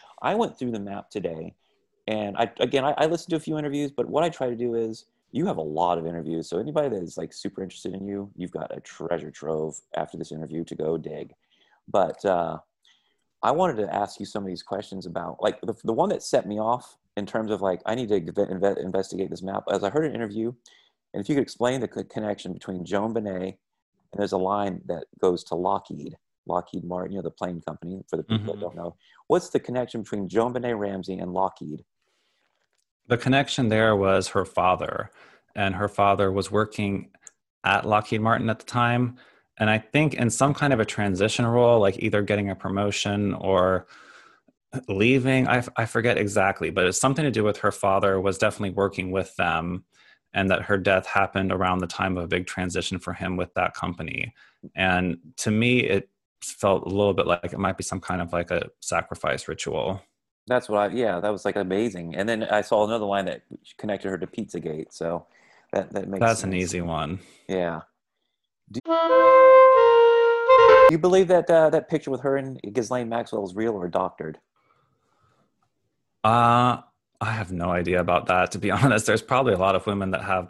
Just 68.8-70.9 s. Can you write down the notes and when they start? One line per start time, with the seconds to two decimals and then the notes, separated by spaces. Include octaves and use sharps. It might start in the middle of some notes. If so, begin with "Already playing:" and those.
68.88 E4
69.09 C5
69.75 A#4
70.49 C5
70.58 A#4
70.68 A4 C5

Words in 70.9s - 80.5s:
you believe that uh, that picture with her and Ghislaine Maxwell is real or doctored? Uh, I have no idea about that, to be honest. There's probably a lot of women that have